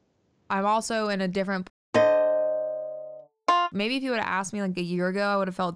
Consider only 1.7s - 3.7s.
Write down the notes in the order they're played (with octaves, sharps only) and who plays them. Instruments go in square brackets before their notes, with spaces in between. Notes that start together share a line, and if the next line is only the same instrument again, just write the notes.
[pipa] D3 [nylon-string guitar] C5 D#5
[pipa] F4